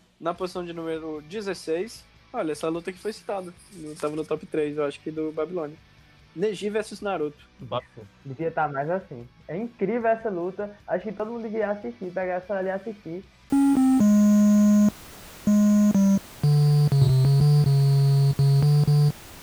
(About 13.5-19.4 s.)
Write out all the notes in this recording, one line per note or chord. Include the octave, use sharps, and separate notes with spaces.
C#4
C4
G#3
G#3
G3
D3
C#3
B2
C3
C#3
D3
C#3
C#3
D3
D3